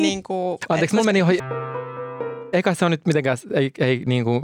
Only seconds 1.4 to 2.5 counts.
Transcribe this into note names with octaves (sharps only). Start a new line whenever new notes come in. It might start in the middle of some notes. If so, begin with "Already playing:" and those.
Already playing: C3
A#4
B4
B4
A#4